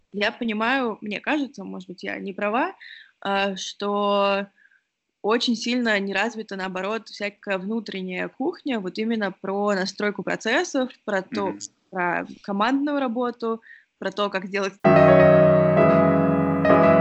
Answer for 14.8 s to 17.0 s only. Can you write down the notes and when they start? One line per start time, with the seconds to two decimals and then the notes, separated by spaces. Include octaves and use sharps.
14.84 F#2 D#3 F#3 E5
14.96 D#5
15.08 C#5
15.20 D#5
15.76 F#2 C#3 E3 G#3 E5
16.65 D#5
16.69 F#2 E3 G#3 E5
16.83 E5